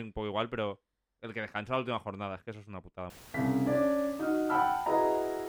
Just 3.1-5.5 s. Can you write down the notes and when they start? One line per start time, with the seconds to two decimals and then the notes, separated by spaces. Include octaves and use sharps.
3.34 C2 C#3 B6
3.66 C#4 D4 D5
4.19 D#4 F#4 F6
4.49 F#5 G5 A5 B5 E6 F6
4.86 E4 F#4 G#4 B4 D#5 A#5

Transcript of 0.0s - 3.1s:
un poco igual, pero el que descansa la última jornada, es que eso es una putada